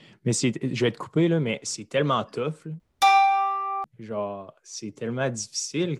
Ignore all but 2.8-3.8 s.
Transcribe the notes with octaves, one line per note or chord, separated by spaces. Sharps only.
G4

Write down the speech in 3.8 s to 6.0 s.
genre, c'est tellement difficile.